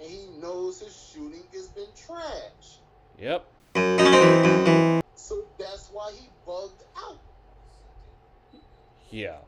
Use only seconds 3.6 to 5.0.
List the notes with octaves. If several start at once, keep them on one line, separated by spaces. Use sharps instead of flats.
F#2
F#2 D#4
C#4
C4 D#4
E3
F#2
E3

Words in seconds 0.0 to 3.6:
and he knows his shooting has been trash. Yep.